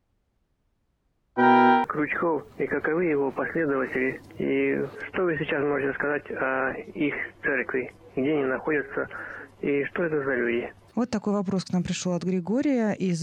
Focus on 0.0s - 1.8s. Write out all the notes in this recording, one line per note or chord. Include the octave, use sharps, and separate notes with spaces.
B2 E4 A#4 G5